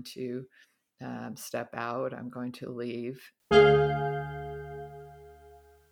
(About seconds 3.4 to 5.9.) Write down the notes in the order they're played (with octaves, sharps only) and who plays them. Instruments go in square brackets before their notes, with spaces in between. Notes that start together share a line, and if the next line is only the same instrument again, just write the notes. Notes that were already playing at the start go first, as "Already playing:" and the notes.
[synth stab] D2 G#4 F5 G6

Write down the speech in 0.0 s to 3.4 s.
to um, step out i'm going to leave